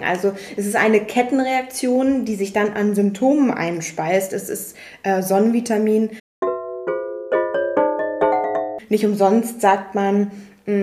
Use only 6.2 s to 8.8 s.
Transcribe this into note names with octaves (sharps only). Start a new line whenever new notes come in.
F#4 B4 E5
F4 G#4 C5
F4 G#4 C5 D#5
C#5
D#4 G#4 C5 D5
D#5
D#4 G#4 C5 E5
F#5
F5
E5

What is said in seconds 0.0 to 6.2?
Also es ist eine Kettenreaktion, die sich dann an Symptomen einspeist. Es ist äh, Sonnenvitamin.